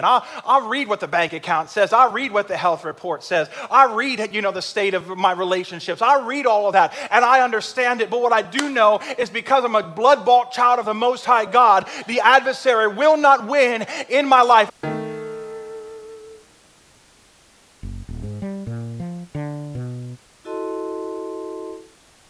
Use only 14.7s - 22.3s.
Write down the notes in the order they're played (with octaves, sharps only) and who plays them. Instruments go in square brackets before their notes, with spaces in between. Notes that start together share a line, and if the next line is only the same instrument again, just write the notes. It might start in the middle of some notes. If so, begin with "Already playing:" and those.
[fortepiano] D#3 A3 [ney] A4
[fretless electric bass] F#1
D#1
G#2
G3
A#2
F3
D3
B2
[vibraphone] E4 F#4 A4 D#5 A5 C6